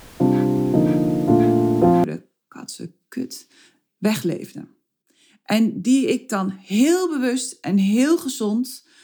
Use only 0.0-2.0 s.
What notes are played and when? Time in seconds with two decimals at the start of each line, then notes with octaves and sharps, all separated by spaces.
0.20 C3 G3 D4 F4
0.73 D3 F3 A#3 D#4
1.27 A#2 A3 D4 F4
1.82 F3 C4 F4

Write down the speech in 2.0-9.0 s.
de katse kut wegleefden. En die ik dan heel bewust en heel gezond,